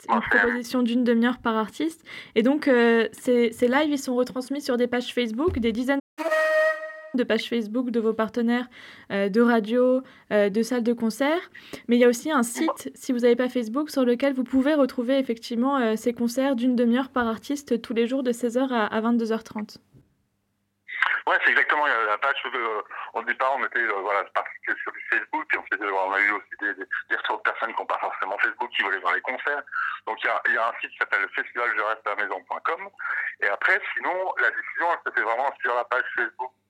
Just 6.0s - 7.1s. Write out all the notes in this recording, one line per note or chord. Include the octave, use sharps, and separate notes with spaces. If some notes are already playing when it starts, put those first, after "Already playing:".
D#4
E4
D#5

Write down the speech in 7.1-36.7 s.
de pages Facebook de vos partenaires euh, de radio, euh, de salles de concert, mais il y a aussi un site si vous n'avez pas Facebook sur lequel vous pouvez retrouver effectivement ces concerts d'une demi-heure par artiste tous les jours de 16h à, à 22h30. Ouais, c'est exactement la page. Euh, au départ, on était euh, voilà sur Facebook, dit, ouais, on a eu aussi des, retours de personnes qui n'ont pas forcément Facebook, qui voulaient voir les concerts. Donc il y a, un site qui s'appelle festivaljereste-à-la-maison.com. Et après, sinon, la décision, elle se vraiment sur la page Facebook